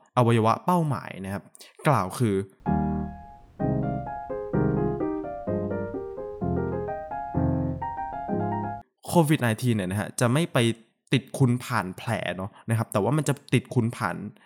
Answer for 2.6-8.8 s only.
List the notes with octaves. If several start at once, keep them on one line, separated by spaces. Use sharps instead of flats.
D#2 D#3 G3 F5 G#5
C2 C3 D#3 G#3 D#5 G5
D5 F5
F5 G#5
G#4 C5
C2 C3 D#3 G#3 G4 A#4
F4 G#4
D#4 G4
D5 F5
G2 F3 G#3 C5 D#5
A#4 D5
G4 A#4
G#4 C5
F2 C3 F3 G#3 F4 G#4
G4 A#4
G#4 C5
D#5 G5
F5 G#5
F2 C3 D#3
G5 A#5
G5 A#5
F5 G#5
G#2 F3 G#3 D#5 G5
F5 G#5
G5 A#5
F5 G#5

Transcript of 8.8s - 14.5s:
โควิด -19 เนี่ยนะฮะจะไม่ไป ติดคุณผ่านแผลเนาะนะครับแต่ว่ามันจะติดคุณผ่าน